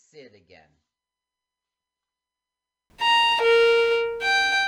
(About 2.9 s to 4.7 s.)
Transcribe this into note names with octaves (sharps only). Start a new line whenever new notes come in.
A#5
A#4
G5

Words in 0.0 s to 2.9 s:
Sid again.